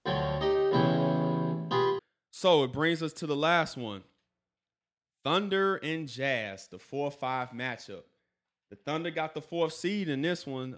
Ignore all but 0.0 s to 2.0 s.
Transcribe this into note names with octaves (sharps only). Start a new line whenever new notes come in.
D2 F3 F#3 G5
D#4 G4 D#5
A1 E2 C#3 E4 G5
F4 G4 G#4 B4